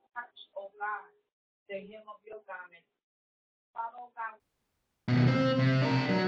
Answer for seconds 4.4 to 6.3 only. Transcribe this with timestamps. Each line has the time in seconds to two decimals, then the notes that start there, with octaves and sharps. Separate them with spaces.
5.08 D#2 B2
5.27 C4
5.59 C3
5.82 D4 A#4
6.09 F#3